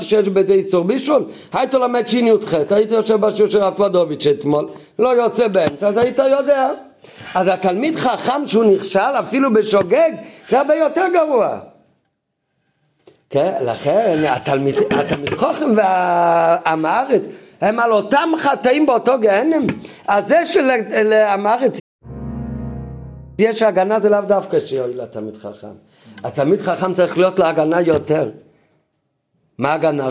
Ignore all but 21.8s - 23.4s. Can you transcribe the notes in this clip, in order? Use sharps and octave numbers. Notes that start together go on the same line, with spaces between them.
C#2 C3 E3 G#3 A#3